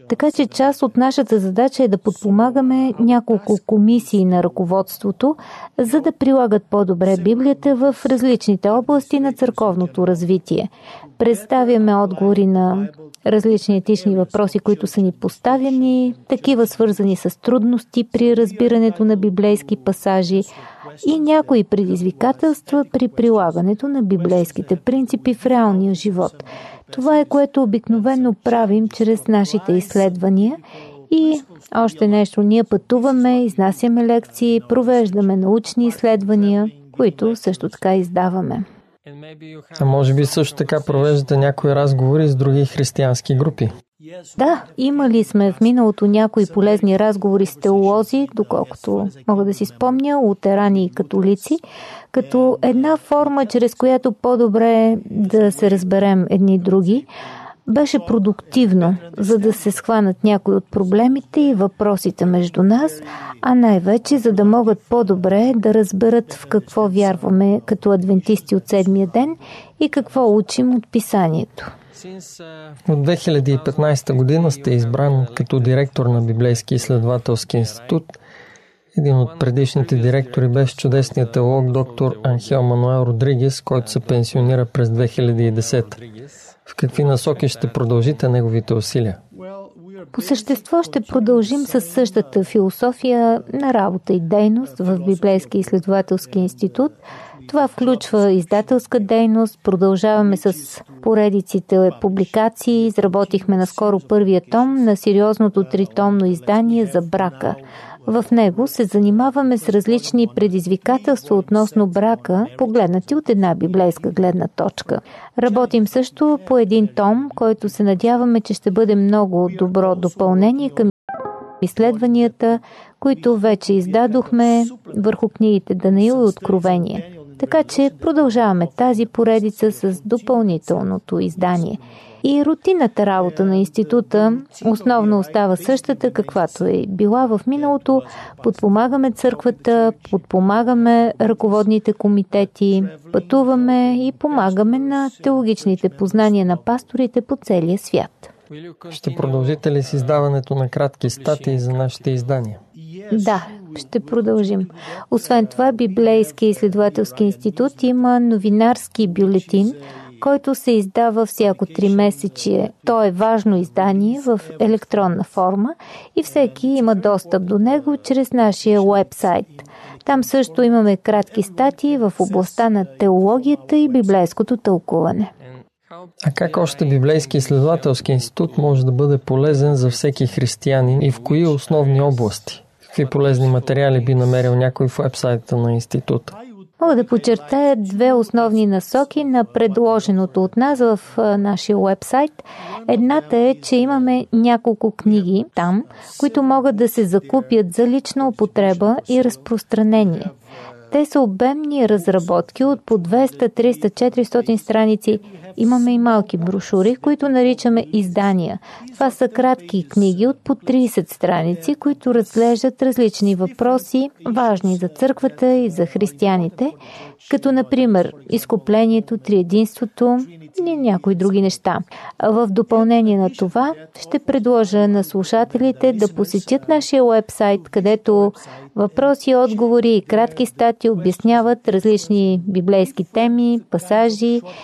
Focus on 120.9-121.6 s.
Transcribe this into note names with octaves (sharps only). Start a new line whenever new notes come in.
G5
E5
C5
G#4